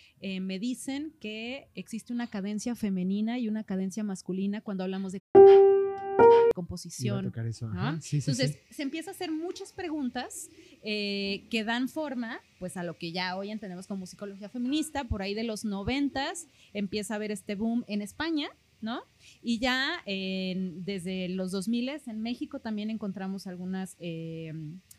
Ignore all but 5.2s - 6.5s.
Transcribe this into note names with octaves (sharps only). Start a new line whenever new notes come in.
G4
A#4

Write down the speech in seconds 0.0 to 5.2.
eh, me dicen que existe una cadencia femenina y una cadencia masculina cuando hablamos de